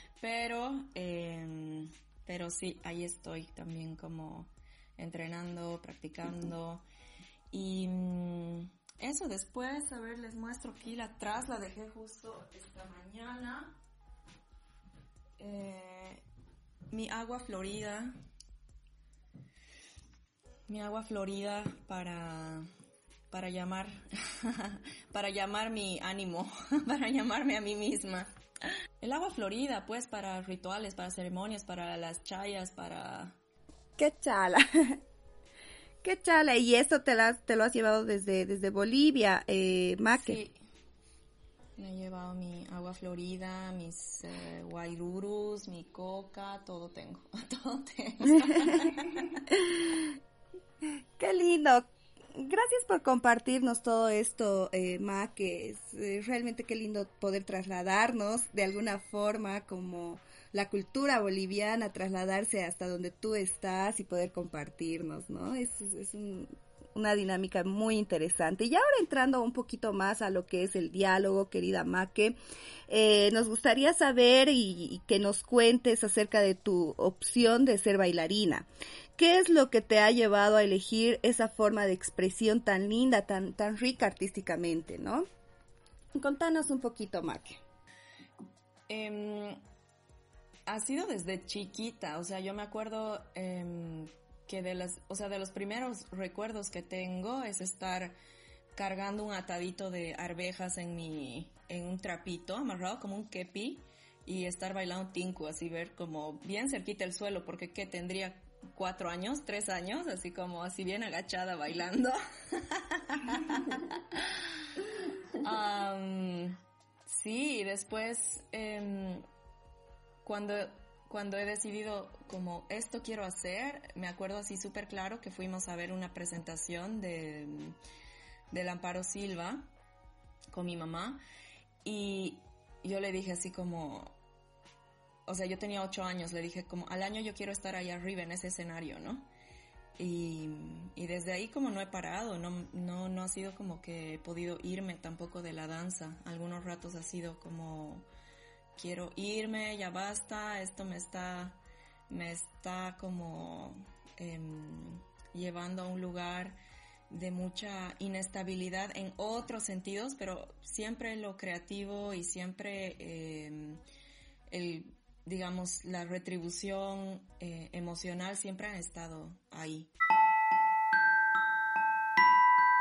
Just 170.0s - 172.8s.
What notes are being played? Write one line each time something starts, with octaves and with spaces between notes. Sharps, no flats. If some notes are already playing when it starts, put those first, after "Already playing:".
Already playing: E6 B6
A5
A5
G6
E6
A5
B5 B6
G6